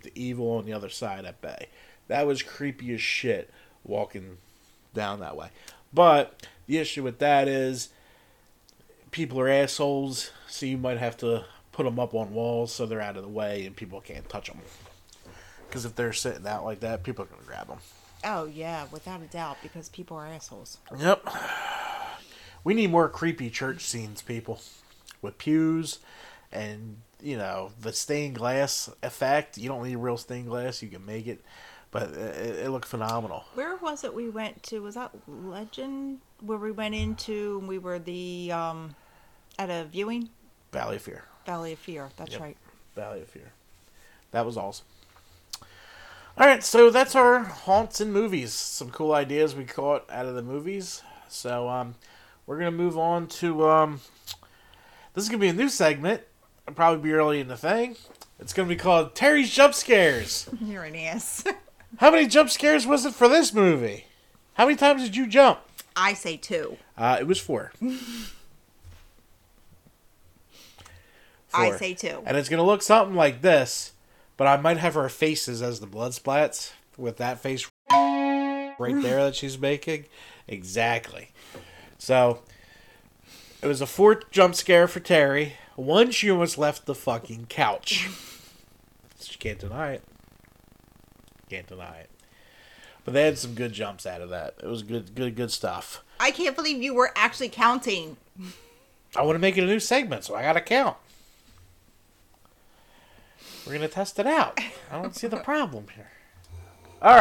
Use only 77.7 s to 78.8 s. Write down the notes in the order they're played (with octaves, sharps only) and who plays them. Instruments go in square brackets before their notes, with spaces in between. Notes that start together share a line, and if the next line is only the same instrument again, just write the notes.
[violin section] C#4 [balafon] F5 B5